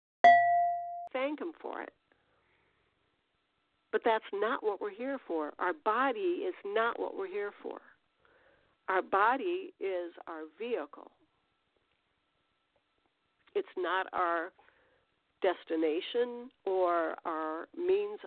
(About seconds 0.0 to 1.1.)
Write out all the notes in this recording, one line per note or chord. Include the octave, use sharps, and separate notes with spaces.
F5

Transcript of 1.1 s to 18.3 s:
thank Him for it. But that's not what we're here for. Our body is not what we're here for. Our body is our vehicle. It's not our destination or our means